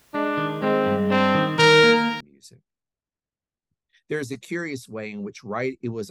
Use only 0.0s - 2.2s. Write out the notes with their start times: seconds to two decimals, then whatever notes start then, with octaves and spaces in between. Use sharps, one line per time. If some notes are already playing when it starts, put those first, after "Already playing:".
0.14 G#3 D4
0.37 D#3
0.62 G#3 C4
0.86 G2
1.10 C4 D4
1.34 D#3
1.58 D#3 A#4
1.83 A#3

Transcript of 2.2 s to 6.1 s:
music. There's a curious way in which write it was